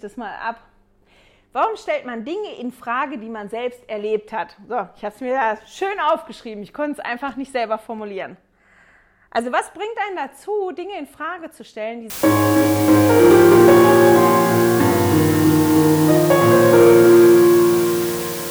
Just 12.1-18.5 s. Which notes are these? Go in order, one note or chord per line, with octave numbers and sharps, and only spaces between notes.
G#2 C#5
G#2
G#2 C5
A#4
F3
G4
A#2 G4
C#5
F3 G#5
F3 C6
A#2
G2
D#3
D#3
D#3
F3 D#5
C#5
A#2
C5
F3 A#4
F3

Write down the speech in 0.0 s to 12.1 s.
das mal ab. Warum stellt man Dinge in Frage, die man selbst erlebt hat? So, ich habe es mir da schön aufgeschrieben. Ich konnte es einfach nicht selber formulieren. Also was bringt einen dazu, Dinge in Frage zu stellen, die,